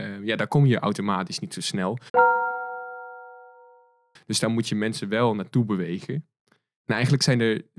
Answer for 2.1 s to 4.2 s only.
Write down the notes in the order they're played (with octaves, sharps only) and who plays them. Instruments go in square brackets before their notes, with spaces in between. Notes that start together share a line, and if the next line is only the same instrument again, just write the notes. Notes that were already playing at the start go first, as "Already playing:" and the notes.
[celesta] B4 F#5 A#5 F6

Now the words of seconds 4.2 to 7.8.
Dus daar moet je mensen wel naartoe bewegen. Nou, eigenlijk zijn er